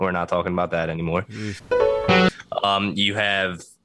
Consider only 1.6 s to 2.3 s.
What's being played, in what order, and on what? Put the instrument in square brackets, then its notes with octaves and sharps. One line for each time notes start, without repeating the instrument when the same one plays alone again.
[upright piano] B4
A4 C#5
C#5
[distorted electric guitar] F#3 [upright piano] G4 B4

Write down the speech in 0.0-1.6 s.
We're not talking about that anymore.